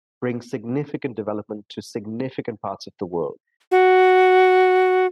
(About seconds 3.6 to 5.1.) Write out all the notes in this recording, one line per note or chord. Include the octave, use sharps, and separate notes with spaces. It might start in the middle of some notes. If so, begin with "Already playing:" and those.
F#4